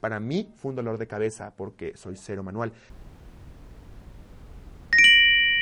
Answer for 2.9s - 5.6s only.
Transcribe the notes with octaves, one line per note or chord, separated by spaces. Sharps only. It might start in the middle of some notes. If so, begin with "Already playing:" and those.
A#6
D7
F#7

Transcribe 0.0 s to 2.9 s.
Para mí fue un dolor de cabeza porque soy cero manual.